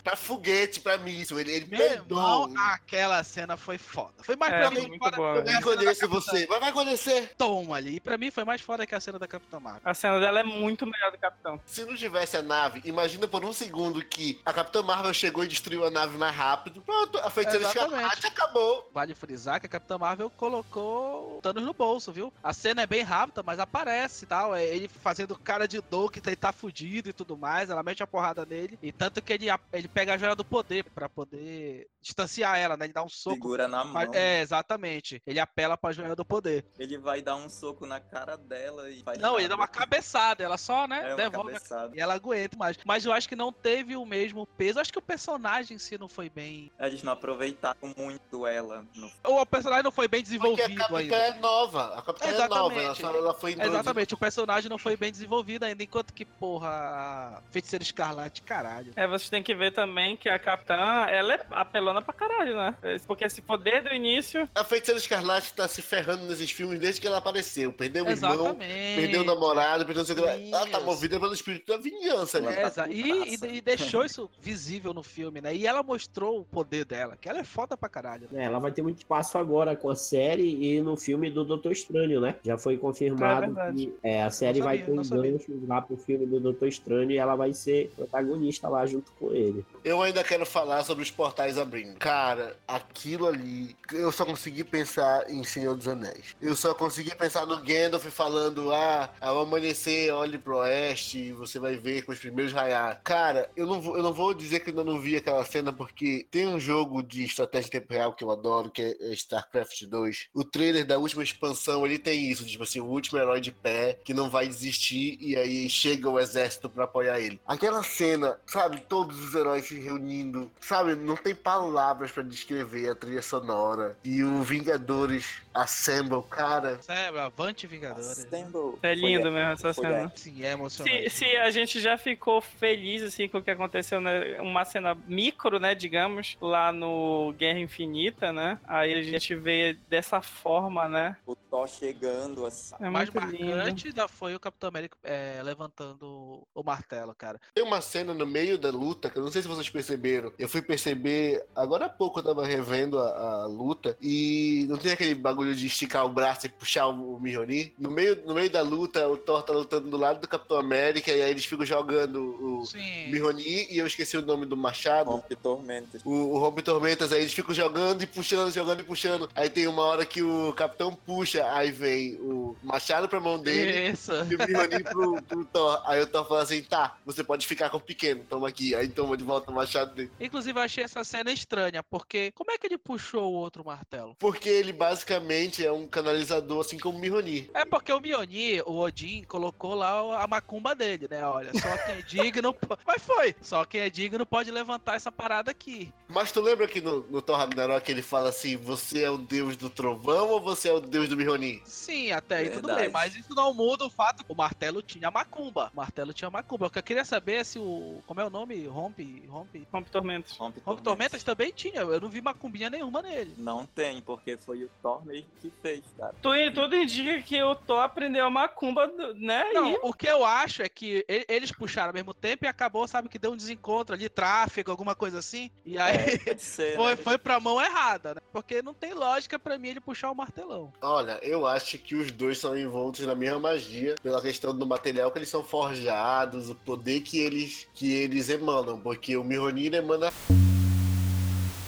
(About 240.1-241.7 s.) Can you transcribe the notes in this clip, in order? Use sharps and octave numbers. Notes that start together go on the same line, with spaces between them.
F#2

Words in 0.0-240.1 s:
Pra foguete, pra míssil. Ele, ele Meu perdoou. irmão, aquela cena foi foda. Foi mais É, pra mim muito foda boa. que Vai a cena da conhecer Capitã você. Vai, vai conhecer. Tom ali. E pra mim foi mais foda que a cena da Capitã Marvel. A cena dela é muito melhor do Capitão. Se não tivesse a nave, imagina por um segundo que a Capitã Marvel chegou e destruiu a nave mais rápido. Pronto, a feiticeira escarlate acabou. Vale frisar que a Capitã Marvel colocou o Thanos no bolso, viu? A cena é bem rápida, mas aparece e tal. É ele fazendo cara de dor que tá fudido e tudo mais. Ela mete a porrada nele. E tanto que ele, ele pega a joia do poder pra poder distanciar ela, né? Ele dá um soco. Segura na mão. É, exatamente. Ele apela pra joia do poder. Ele vai dar um soco na cara dela e faz Não, ele dá nada. uma cabeçada, ela só, né, É uma devolve cabeçada. e ela aguenta mais. Mas eu acho que não teve o mesmo peso. Acho que o personagem em si não foi bem. Eles não aproveitaram muito ela. No... Ou o personagem não foi bem Porque a desenvolvido Capitã ainda. é nova. A Capitã é nova. Ela, Exatamente. só, ela foi introduzida. Exatamente, o personagem não foi bem desenvolvido ainda, enquanto que, porra, a Feiticeira Escarlate, caralho. É, vocês têm que ver também que a Capitã, ela é apelona pra caralho, né? Porque esse poder do início. A Feiticeira Escarlate tá se ferrando nesses filmes desde que ela apareceu. Perdeu o irmão, perdeu o namorado, perdeu o lá. Ela tá movida pelo espírito da vingança ali. Ela É, tá e, e- e deixou isso visível no filme, né? E ela mostrou o poder dela, que ela é foda pra caralho. né? É, ela vai ter muito espaço agora com a série e no filme do Doutor Estranho, né? Já foi É confirmado verdade. que é, a série Não vai sabia, ter um sabia. gancho lá pro filme do Doutor Estranho e ela vai ser protagonista lá junto com ele. Eu ainda quero falar sobre os portais abrindo. Cara, aquilo ali, eu só consegui pensar em Senhor dos Anéis. Eu só consegui pensar no Gandalf falando: ah, ao amanhecer, olhe pro oeste, você vai ver com os primeiros raiar. Cara, eu não, vou, eu não vou dizer que eu não vi aquela cena, porque tem um jogo de estratégia em tempo real que eu adoro, que é StarCraft 2. O trailer da última expansão, ele tem isso, tipo assim, o último herói de pé, que não vai desistir, e aí chega o exército pra apoiar ele. Aquela cena, sabe, todos os heróis se reunindo, sabe, não tem palavras pra descrever a trilha sonora. E o Vingadores Assemble, cara, Sério, Avante Vingadores. Assemble. É lindo mesmo essa cena. Sim, é emocionante. Se, se a gente já ficou feliz assim com o que aconteceu, né? Uma cena micro, né, digamos, lá no Guerra Infinita, né? Aí a gente vê dessa forma, né? O Thor chegando assim. É O mais marcante da foi o Capitão América é, levantando o martelo, cara. Tem uma cena no meio da luta, que eu não sei se vocês perceberam. Eu fui perceber, agora há pouco eu tava revendo a, a luta, e não tem aquele bagulho de esticar o braço e puxar o, o Mjolnir? No meio, no meio da luta, o Thor tá lutando do lado do Capitão América, e aí eles ficam jogando o Sim. Mjolnir, e eu esqueci o nome do machado. Rompe tormentas. O, o Rompe Tormentas, aí eles ficam jogando e puxando, jogando e puxando. Aí tem uma hora que o capitão puxa, aí vem o machado pra mão dele Isso. e o Mjolnir pro, pro Thor. Aí o Thor fala assim: tá, você pode ficar com o pequeno, toma aqui. Aí toma de volta o machado dele. Inclusive, eu achei essa cena estranha, porque como é que ele puxou o outro martelo? Porque ele basicamente é um canalizador, assim como o Mjolnir. É porque o Mjolnir, o Odin, colocou lá a macumba dele, né? Olha, só quem é digno. Mas foi! Só quem é digno pode levantar essa parada aqui. Mas tu lembra que no, no Thor Ragnarok ele fala assim: você é o deus do trovão ou você é o deus do Mjolnir? Sim, até aí tudo Verdade. bem, mas isso não muda o fato que o martelo tinha macumba. O martelo tinha macumba. O que eu queria saber é se o. Como é o nome? Rompe. Rompe. Rompe tormentos. Rompe Rompe Tormentas também tinha. Eu não vi macumbinha nenhuma nele. Não tem, porque foi o Thor mesmo que fez, cara. Tu- Tudo indica que o Thor aprendeu a macumba, né? Não, E o que eu acho é que eles puxaram ao mesmo tempo e acabou, sabe, que deu um desencontro ali, tráfego, alguma coisa assim. E aí É, pode ser, foi, né? foi pra mão errada, né? Porque não tem lógica pra mim ele puxar o martelão. Olha, eu acho que os dois são envoltos na mesma magia, pela questão do material que eles são forjados, o poder que eles, que eles emanam, porque o Mjolnir emana